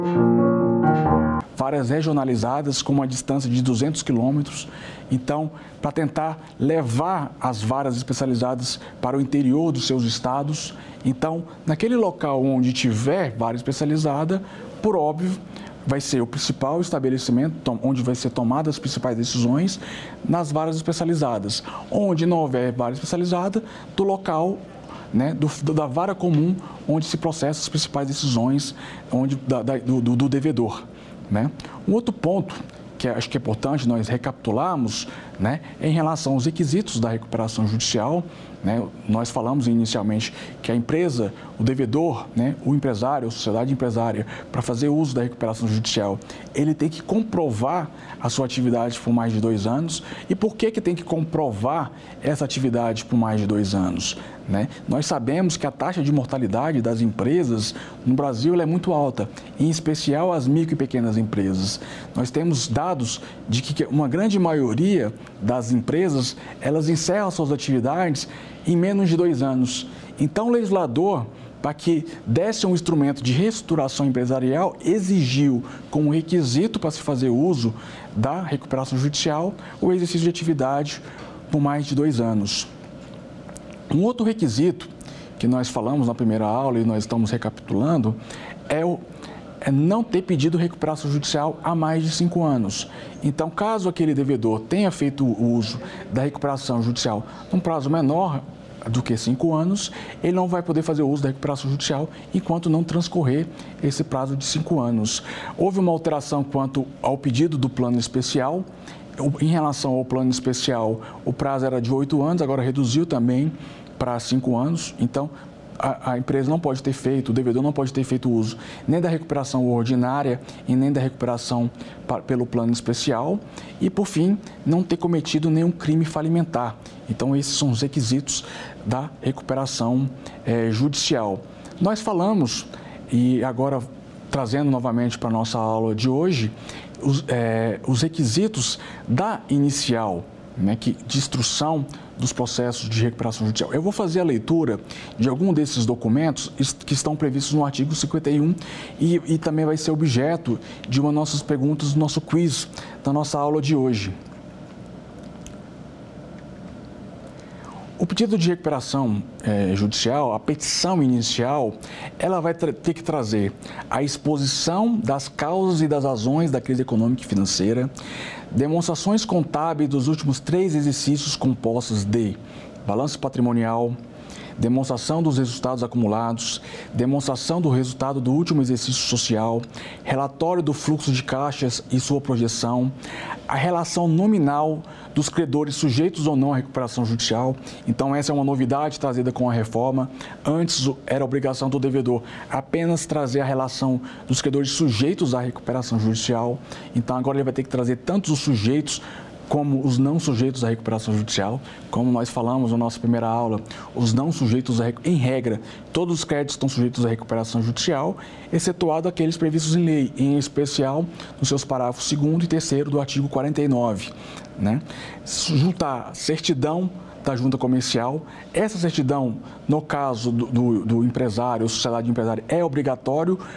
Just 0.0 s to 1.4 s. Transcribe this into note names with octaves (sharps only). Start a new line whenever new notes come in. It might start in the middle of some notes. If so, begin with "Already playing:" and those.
Already playing: F3
A#2
C#4
A#2
D#3
D#2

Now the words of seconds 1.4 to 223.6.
várias regionalizadas com uma distância de 200 quilômetros. Então, para tentar levar as varas especializadas para o interior dos seus estados. Então, naquele local onde tiver vara especializada, por óbvio, vai ser o principal estabelecimento onde vai ser tomadas as principais decisões nas varas especializadas. Onde não houver vara especializada, do local né, do, da vara comum onde se processam as principais decisões onde, da, da, do, do devedor. Né? Um outro ponto que acho que é importante nós recapitularmos né, em relação aos requisitos da recuperação judicial. Né? Nós falamos inicialmente que a empresa, o devedor, né, o empresário, a sociedade empresária, para fazer uso da recuperação judicial, ele tem que comprovar a sua atividade por mais de dois anos. E por que, que tem que comprovar essa atividade por mais de dois anos? Né? Nós sabemos que a taxa de mortalidade das empresas no Brasil é muito alta, em especial as micro e pequenas empresas. Nós temos dados de que uma grande maioria das empresas elas encerram suas atividades em menos de dois anos. Então, o legislador, para que desse um instrumento de reestruturação empresarial, exigiu como requisito para se fazer uso da recuperação judicial o exercício de atividade por mais de dois anos. Um outro requisito que nós falamos na primeira aula e nós estamos recapitulando é o não ter pedido recuperação judicial há mais de cinco anos. Então, caso aquele devedor tenha feito uso da recuperação judicial num prazo menor do que cinco anos, ele não vai poder fazer uso da recuperação judicial enquanto não transcorrer esse prazo de cinco anos. Houve uma alteração quanto ao pedido do plano especial. Em relação ao plano especial, o prazo era de oito anos, agora reduziu também para cinco anos. Então, a, empresa não pode ter feito, o devedor não pode ter feito uso nem da recuperação ordinária e nem da recuperação para, pelo plano especial e, por fim, não ter cometido nenhum crime falimentar. Então, esses são os requisitos da recuperação é, judicial. Nós falamos, e agora trazendo novamente para a nossa aula de hoje, os, é, os requisitos da inicial né, que, de instrução dos processos de recuperação judicial. Eu vou fazer a leitura de algum desses documentos que estão previstos no artigo 51 e, e também vai ser objeto de uma das nossas perguntas do nosso quiz da nossa aula de hoje. O pedido de recuperação é, judicial, a petição inicial, ela vai ter que trazer a exposição das causas e das razões da crise econômica e financeira, demonstrações contábeis dos últimos três exercícios compostos de balanço patrimonial, demonstração dos resultados acumulados, demonstração do resultado do último exercício social, relatório do fluxo de caixas e sua projeção, a relação nominal dos credores sujeitos ou não à recuperação judicial. Então, essa é uma novidade trazida com a reforma. Antes era obrigação do devedor apenas trazer a relação dos credores sujeitos à recuperação judicial. Então, agora ele vai ter que trazer tantos os sujeitos como os não sujeitos à recuperação judicial, como nós falamos na nossa primeira aula, os não sujeitos, a, em regra, todos os créditos estão sujeitos à recuperação judicial, excetuado aqueles previstos em lei, em especial nos seus parágrafos 2 e 3 do artigo 49. Né? Juntar certidão da junta comercial. Essa certidão, no caso do, do, do empresário, sociedade empresária, é obrigatório